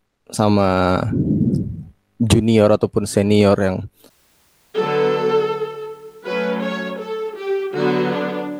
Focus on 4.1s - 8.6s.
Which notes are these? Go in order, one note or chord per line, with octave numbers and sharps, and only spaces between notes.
D3 F#3 B3 A4
F#3 A3 C#4 B4
C#5
A4
G4
D3 F#3 B3 F#4
D4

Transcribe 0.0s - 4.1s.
sama junior ataupun senior yang